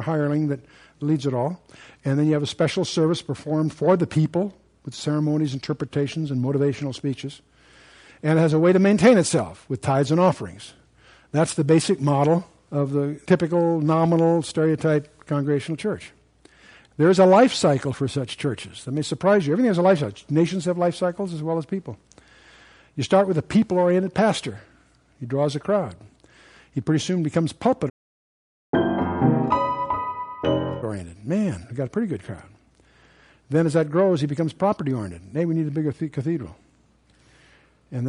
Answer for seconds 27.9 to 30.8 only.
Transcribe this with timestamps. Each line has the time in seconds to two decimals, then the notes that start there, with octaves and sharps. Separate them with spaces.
28.73 G1 E4 F4 G6
28.98 F2
29.21 C3 D#3 A#3
29.50 C#5 B5 D#6
29.90 B5 D#6
30.43 F1 D#4 C#5 F#7